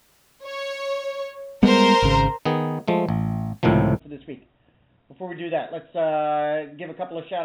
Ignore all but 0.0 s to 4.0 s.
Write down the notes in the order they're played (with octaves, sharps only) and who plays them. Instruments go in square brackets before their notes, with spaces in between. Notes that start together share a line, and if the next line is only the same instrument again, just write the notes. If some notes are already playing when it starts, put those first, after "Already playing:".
[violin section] C#5
[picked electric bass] G3 G#3 B3 [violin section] A#4 C5
[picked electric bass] G#1 C#3
[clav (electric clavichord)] D#3 B3 G#4
F3 G#3 A3
A1
C#2 A2 C3 D#3 F3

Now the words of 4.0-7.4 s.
for this week. Before we do that, let's uh, give a couple of shout